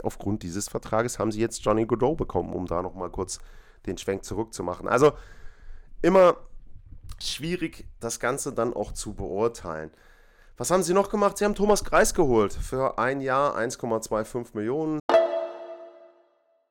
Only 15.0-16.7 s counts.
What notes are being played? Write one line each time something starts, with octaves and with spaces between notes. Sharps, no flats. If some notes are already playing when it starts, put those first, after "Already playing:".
F4 D5 E5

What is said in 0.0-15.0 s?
aufgrund dieses Vertrages haben sie jetzt Johnny Godot bekommen, um da nochmal kurz den Schwenk zurückzumachen. Also immer schwierig, das Ganze dann auch zu beurteilen. Was haben sie noch gemacht? Sie haben Thomas Greis geholt für ein Jahr 1,25 Millionen.